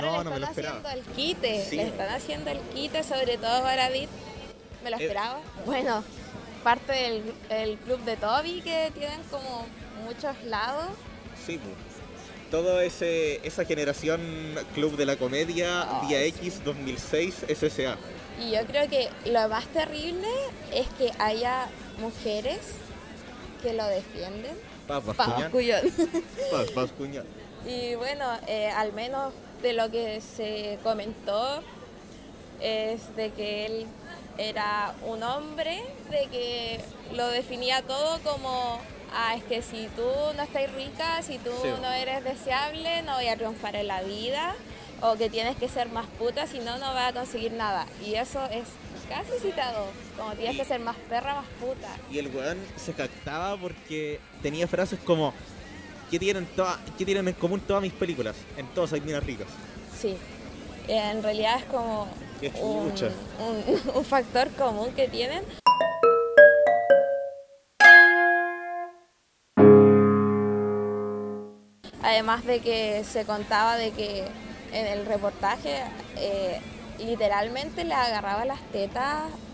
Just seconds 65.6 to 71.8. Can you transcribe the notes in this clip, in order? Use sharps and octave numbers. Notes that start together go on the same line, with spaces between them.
B5
E5
A#4
D5
F5
C#5
F4 G#5
G#2 C#3 G#3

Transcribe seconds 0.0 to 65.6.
ahora No, le no me lo están esperaba. haciendo el quite, Sí. le están haciendo el quite, sobre todo Baradit. ¿Me lo Eh. esperaba? Bueno, parte del el club de Toby que tienen como muchos lados. Sí, pues. Todo ese esa generación Club de la Comedia, Día sí. X 2006 SSA. Y yo creo que lo más terrible es que haya mujeres que lo defienden. Paz Pa, Bascuñán. Paz Bascuñán. Y bueno, eh, al menos de lo que se comentó es de que él era un hombre, de que lo definía todo como, ah, es que si tú no estás rica, si tú Sí. no eres deseable, no voy a triunfar en la vida, o que tienes que ser más puta, si no, no vas a conseguir nada. Y eso es casi citado, como tienes que ser más perra, más puta. Y el weón se captaba porque tenía frases como ¿Qué tienen, toda- ¿Qué tienen en común todas mis películas? En todas hay minas ricas. Sí, en realidad es como un, chucha. un- un factor común que tienen,